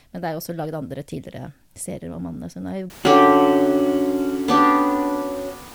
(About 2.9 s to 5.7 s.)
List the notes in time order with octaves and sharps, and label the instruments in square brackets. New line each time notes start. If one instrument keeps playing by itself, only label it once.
[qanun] D3 G4 [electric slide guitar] C#4 F#4
[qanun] B3 D4 G4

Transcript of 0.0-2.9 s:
Men det er jo også lagd andre tidligere serier om Anne, så hun har jo